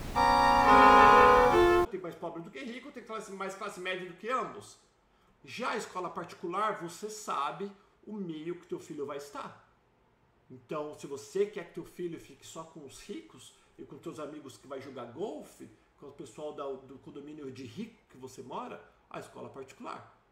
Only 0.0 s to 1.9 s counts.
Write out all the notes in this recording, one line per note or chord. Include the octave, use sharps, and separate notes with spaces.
B3 C#4 A#5 D6
G#3 C4 A#4
B4
F4 A4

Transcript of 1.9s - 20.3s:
tem mais pobre do que rico, tem classe, mais classe média do que ambos. Já a escola particular, você sabe o meio que teu filho vai estar. Então, se você quer que teu filho fique só com os ricos e com teus amigos que vai jogar golfe, com o pessoal do condomínio de rico que você mora, a escola particular.